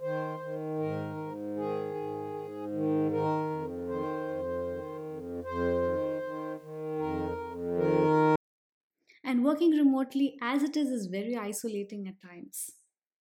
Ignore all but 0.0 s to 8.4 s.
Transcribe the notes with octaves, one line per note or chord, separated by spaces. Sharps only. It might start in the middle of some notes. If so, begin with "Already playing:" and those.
D#3 C5
D#3
G#2 A#4
G#2
D#3 G#4
G#2
G#2
D#3
D#3 A#4
F2
D#3 C5
F2
D#3
F2
F2 C5
D#3
D#3
D#3
F2 A#4
F2
D#3 A#4